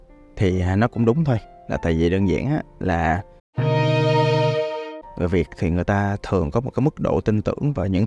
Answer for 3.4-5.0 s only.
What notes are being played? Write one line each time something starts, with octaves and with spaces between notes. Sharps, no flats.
B2 D3 D#3 D#4 A#4 D#5